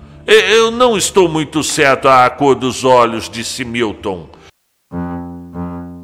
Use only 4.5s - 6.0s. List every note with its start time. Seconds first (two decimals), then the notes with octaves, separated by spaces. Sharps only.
4.92 F2
5.54 F2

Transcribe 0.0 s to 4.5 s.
Eu não estou muito certo à cor dos olhos, disse Milton.